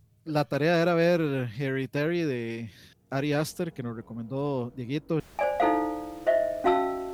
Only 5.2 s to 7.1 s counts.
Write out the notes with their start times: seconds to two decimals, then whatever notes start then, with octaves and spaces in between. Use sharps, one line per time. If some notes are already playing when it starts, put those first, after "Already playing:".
5.39 C5 D5 G#5
5.60 D#4 E4 A4 C5 F5
6.27 C5 D#5 E5
6.64 C#4 F#4 F5 A5 E6